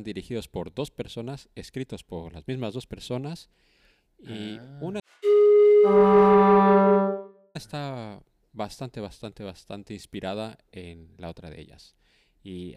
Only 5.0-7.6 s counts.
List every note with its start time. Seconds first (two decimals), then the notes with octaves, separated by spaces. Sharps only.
5.23 G#4
5.85 G3